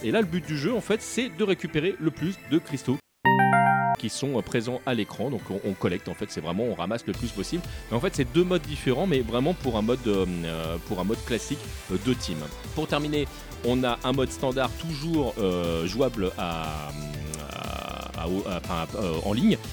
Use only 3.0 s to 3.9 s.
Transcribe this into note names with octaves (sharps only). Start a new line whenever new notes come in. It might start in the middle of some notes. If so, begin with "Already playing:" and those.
C3 G3 A#5
G5
F5
G5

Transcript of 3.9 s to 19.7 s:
qui sont présents à l'écran. Donc on, collecte en fait c'est vraiment on ramasse le plus possible. Mais en fait c'est deux modes différents mais vraiment pour un mode pour un mode classique de team. Pour terminer on a un mode standard toujours jouable à, euh, en ligne